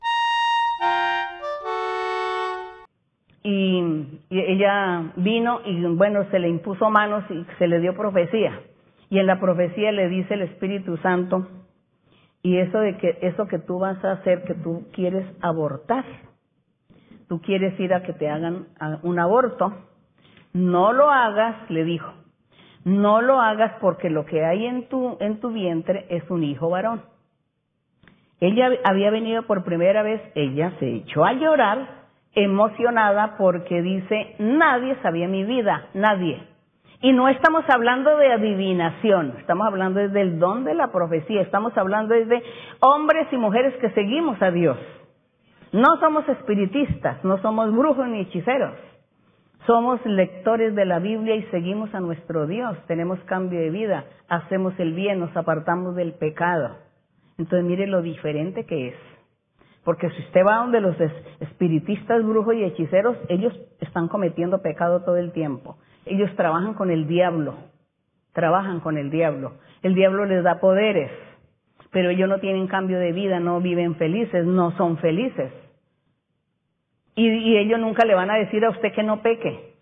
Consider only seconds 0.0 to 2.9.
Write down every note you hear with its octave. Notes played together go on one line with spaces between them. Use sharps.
A#5
F4 G5 A#5
D5
F#4 A4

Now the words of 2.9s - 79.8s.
y, ella vino y bueno, se le impuso manos y se le dio profecía. Y en la profecía le dice el Espíritu Santo, y eso de que eso que tú vas a hacer, que tú quieres abortar, tú quieres ir a que te hagan un aborto, no lo hagas, le dijo. No lo hagas porque lo que hay en tu, en tu vientre es un hijo varón. Ella había venido por primera vez, ella se echó a llorar, emocionada porque dice, nadie sabía mi vida, nadie. Y no estamos hablando de adivinación, estamos hablando del don de la profecía, estamos hablando de hombres y mujeres que seguimos a Dios. No somos espiritistas, no somos brujos ni hechiceros. Somos lectores de la Biblia y seguimos a nuestro Dios, tenemos cambio de vida, hacemos el bien, nos apartamos del pecado. Entonces mire lo diferente que es. Porque si usted va donde los espiritistas, brujos y hechiceros, ellos están cometiendo pecado todo el tiempo. Ellos trabajan con el diablo, trabajan con el diablo. El diablo les da poderes, pero ellos no tienen cambio de vida, no viven felices, no son felices. Y, ellos nunca le van a decir a usted que no peque.